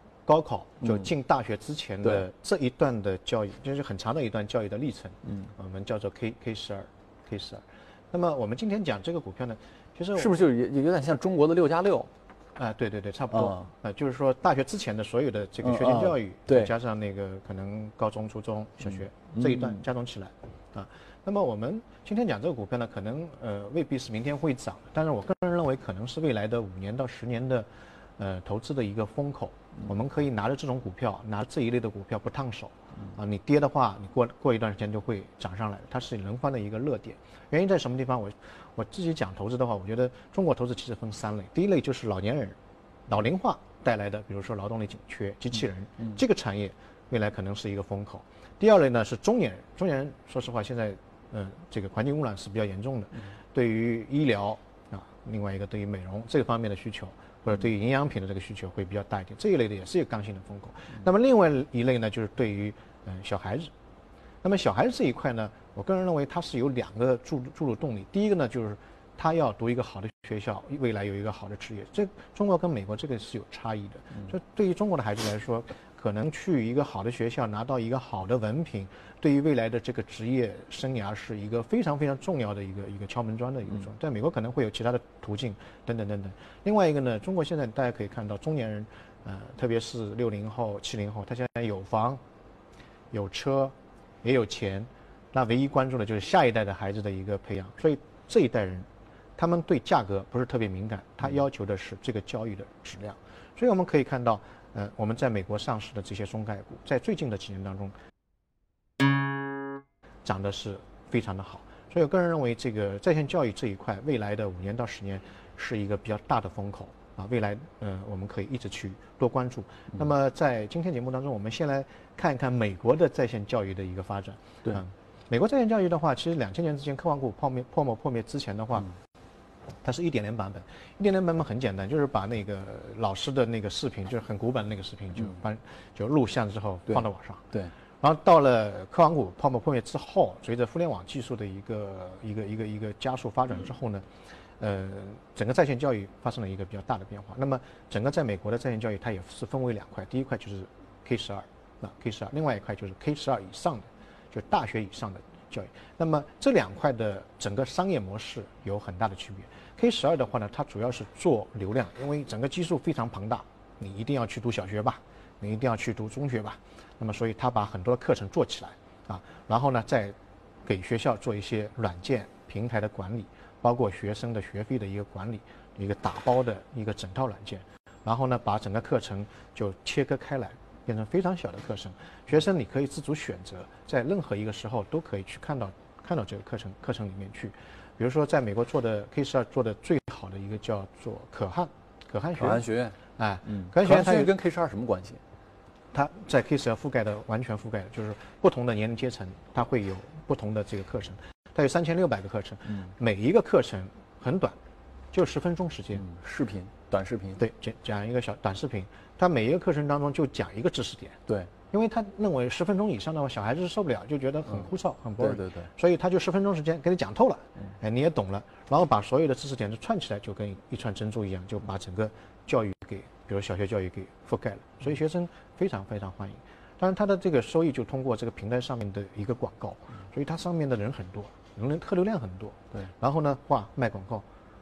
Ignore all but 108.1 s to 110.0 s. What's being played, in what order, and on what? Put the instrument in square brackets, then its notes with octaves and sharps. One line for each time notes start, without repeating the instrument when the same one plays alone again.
[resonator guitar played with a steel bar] C#3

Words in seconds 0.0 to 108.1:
高考就进大学之前的这一段的教育，就是很长的一段教育的历程。嗯，我们叫做 K K 十二，K 十二。那么我们今天讲这个股票呢？其实是不是就也也有点像中国的六加六？啊，对对对，差不多。啊，就是说大学之前的所有的这个学前教育，对，加上那个可能高中、初中小学这一段加总起来，啊，那么我们今天讲这个股票呢，可能呃未必是明天会涨，但是我个人认为可能是未来的五年到十年的，呃投资的一个风口。我们可以拿着这种股票，拿这一类的股票不烫手，啊，你跌的话，你过过一段时间就会涨上来，它是轮番的一个热点。原因在什么地方？我我自己讲投资的话，我觉得中国投资其实分三类，第一类就是老年人，老龄化带来的，比如说劳动力紧缺、机器人这个产业，未来可能是一个风口。第二类呢是中年人，中年人说实话现在，嗯，这个环境污染是比较严重的，对于医疗啊，另外一个对于美容这个方面的需求。或者对于营养品的这个需求会比较大一点，这一类的也是一个刚性的风口。那么另外一类呢，就是对于嗯小孩子。那么小孩子这一块呢，我个人认为它是有两个注注入动力。第一个呢，就是他要读一个好的学校，未来有一个好的职业。这中国跟美国这个是有差异的。就对于中国的孩子来说。可能去一个好的学校拿到一个好的文凭，对于未来的这个职业生涯是一个非常非常重要的一个一个敲门砖的一个重。在美国可能会有其他的途径等等等等。另外一个呢，中国现在大家可以看到中年人，呃，特别是六零后、七零后，他现在有房、有车，也有钱，那唯一关注的就是下一代的孩子的一个培养。所以这一代人，他们对价格不是特别敏感，他要求的是这个教育的质量。所以我们可以看到。呃，我们在美国上市的这些中概股，在最近的几年当中，